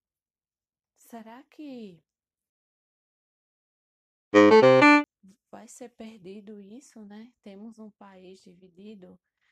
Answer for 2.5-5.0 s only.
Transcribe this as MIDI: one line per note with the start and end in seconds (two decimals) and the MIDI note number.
4.34 4.47 44
4.51 4.62 57
4.62 4.78 48
4.81 4.96 62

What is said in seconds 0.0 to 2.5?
Será que